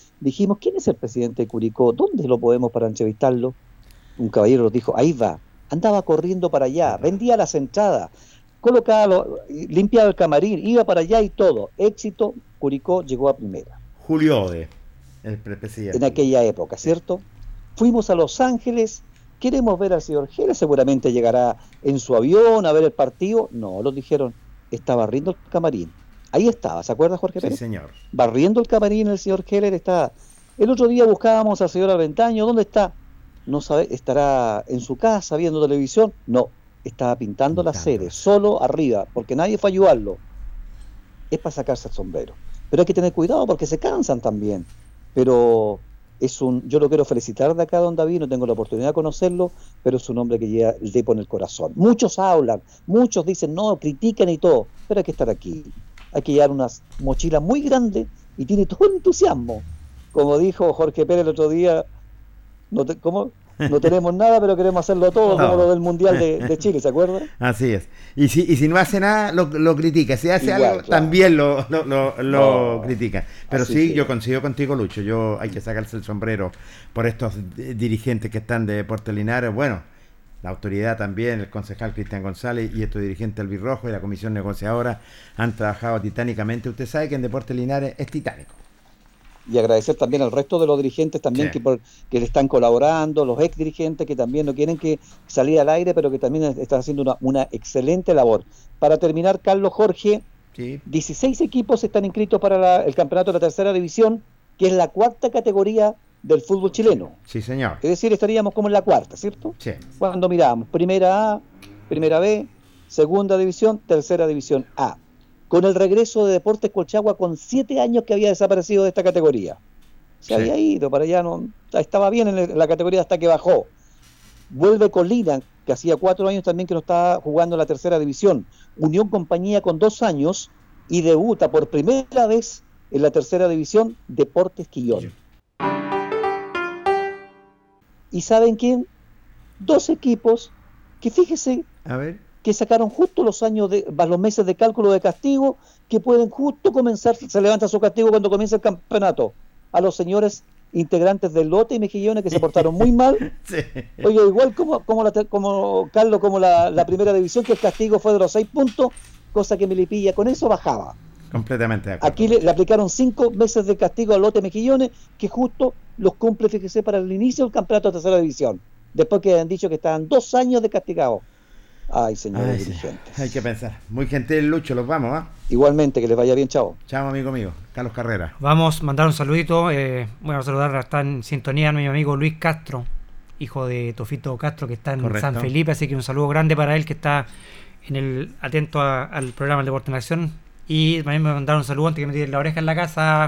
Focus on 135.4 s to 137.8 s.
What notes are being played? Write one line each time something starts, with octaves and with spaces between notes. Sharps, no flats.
C#3 E3 G3 D4
G4
A4
G4
F4
G4